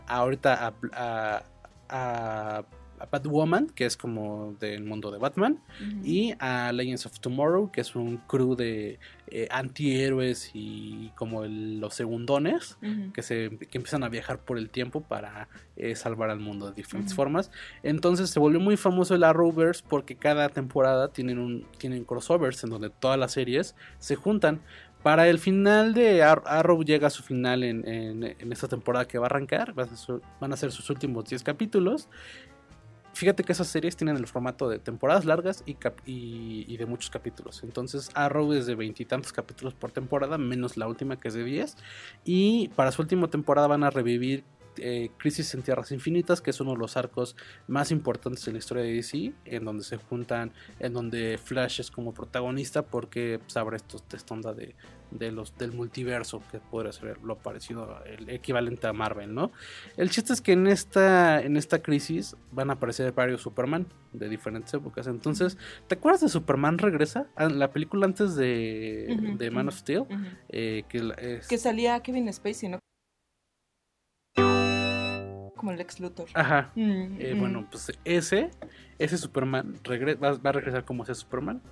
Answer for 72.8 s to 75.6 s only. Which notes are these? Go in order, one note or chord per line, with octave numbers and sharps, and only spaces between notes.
G2 B3 G4 D5 E6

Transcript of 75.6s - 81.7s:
Como el ex Luthor. Ajá. Mm, Eh, mm. Bueno, pues ese, ese Superman regre- va, va a regresar como ese Superman.